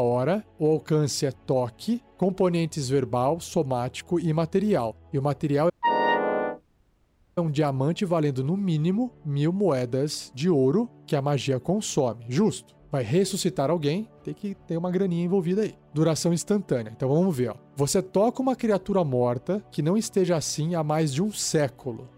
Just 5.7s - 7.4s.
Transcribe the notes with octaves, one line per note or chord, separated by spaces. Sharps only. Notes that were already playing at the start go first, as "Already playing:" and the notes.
F2 D#3 G#3 B3 D4 A#5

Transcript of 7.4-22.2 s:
é um diamante valendo no mínimo mil moedas de ouro que a magia consome. Justo. vai ressuscitar alguém, tem que ter uma graninha envolvida aí. Duração instantânea. Então vamos ver, ó. Você toca uma criatura morta que não esteja assim há mais de um século.